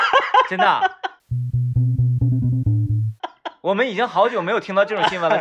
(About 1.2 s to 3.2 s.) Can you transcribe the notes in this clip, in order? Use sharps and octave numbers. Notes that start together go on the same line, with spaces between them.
B2
B2
B2 C4
B2
B2 C#4
C4
B2 B3
C4
A2 D4
A2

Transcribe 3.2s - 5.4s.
我们已经好久没有听到这种新闻了。